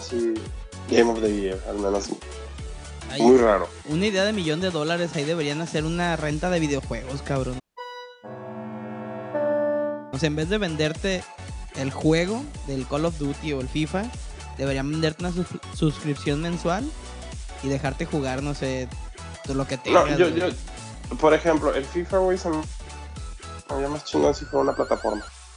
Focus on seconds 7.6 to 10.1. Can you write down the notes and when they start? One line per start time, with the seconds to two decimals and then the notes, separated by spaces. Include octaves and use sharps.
7.78 B4 B5
8.24 G#2 B2 A3
9.34 D4